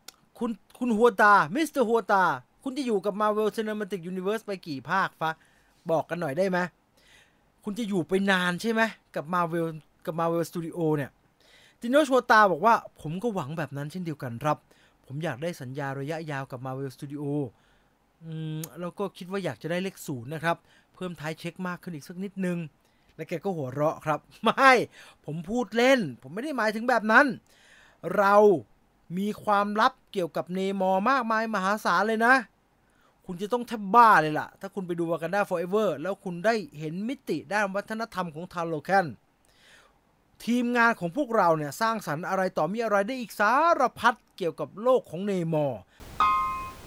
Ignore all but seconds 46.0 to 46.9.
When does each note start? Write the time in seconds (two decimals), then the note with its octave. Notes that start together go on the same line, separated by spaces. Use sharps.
46.20 C6 D#6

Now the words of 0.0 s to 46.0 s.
คุณคุณ Huerta mister Huerta คุณจะอยู่กับ Marvel Cinematic Universe ไปกี่ภาคฟะ บอกกันหน่อยได้ไหมคุณจะอยู่ไปนานใช่ไหม กับ Marvel กับ Marvel Studio เนี่ย ตินโนชัวตาบอกว่าผมก็หวังแบบนั้นเช่นเดียวกันครับ ผมอยากได้สัญญาระยะยาวกับ Marvel Studio อืมแล้วก็คิดว่าอยากจะได้เลขศูนย์นะครับเพิ่มท้ายเช็คมากขึ้นอีกสักนิดนึงแล้วแกก็หัวเราะครับ ไม่ผมพูดเล่น ผมไม่ได้หมายถึงแบบนั้นเรามีความลับเกี่ยวกับเนมอมากมายมหาศาลเลยนะ คุณจะต้องแทบบ้าเลยล่ะ ถ้าคุณไปดู Wakanda Forever แล้วคุณได้เห็นมิติด้านวัฒนธรรมของ Talokan ทีมงานของพวกเราเนี่ย สร้างสรรค์อะไรต่อมีอะไรได้อีกสารพัดเกี่ยวกับโลกของ Namor